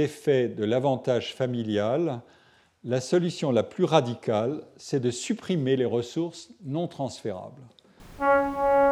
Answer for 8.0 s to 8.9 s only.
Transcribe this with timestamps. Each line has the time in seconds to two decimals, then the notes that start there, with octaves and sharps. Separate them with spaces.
8.21 C#4
8.55 C#4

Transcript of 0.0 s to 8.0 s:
effets de l'avantage familial, la solution la plus radicale, c'est de supprimer les ressources non transférables,